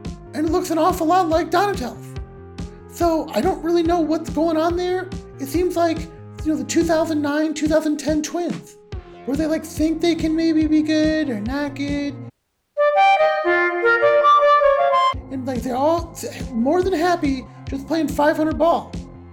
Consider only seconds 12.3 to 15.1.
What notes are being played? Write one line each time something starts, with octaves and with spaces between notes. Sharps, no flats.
D5
G5
D#5
F4
A#4
D5
D6
D5
C#5
F5
C6